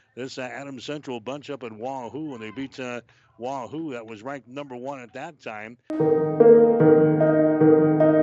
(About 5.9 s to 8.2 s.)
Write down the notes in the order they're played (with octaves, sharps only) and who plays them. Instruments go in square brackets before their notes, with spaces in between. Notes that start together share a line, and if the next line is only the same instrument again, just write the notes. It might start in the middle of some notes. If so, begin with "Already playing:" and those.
Already playing: [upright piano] D#4
D#3
A#3
D#3
D#4
D#3
D#4